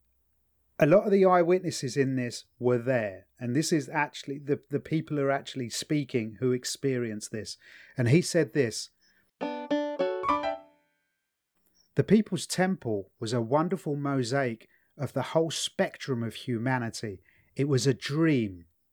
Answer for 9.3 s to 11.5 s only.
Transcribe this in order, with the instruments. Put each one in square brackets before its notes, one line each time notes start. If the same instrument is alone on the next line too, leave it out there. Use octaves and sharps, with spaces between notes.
[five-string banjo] B3 D4
D4
F#4 A4 C#5
[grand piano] C#6
[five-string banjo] D4 [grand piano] B5 D6
[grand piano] E5 G5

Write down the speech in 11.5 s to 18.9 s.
the People's Temple was a wonderful mosaic of the whole spectrum of humanity. It was a dream